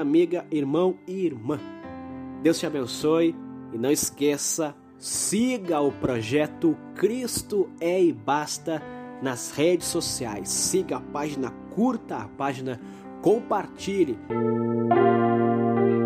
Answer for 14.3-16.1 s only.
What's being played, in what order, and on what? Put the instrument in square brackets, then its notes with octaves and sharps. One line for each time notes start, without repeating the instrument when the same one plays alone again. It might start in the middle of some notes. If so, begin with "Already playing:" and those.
Already playing: [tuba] A#2 [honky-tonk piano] A4
[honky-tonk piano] F4
[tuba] A#2 [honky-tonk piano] G4
[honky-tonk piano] G4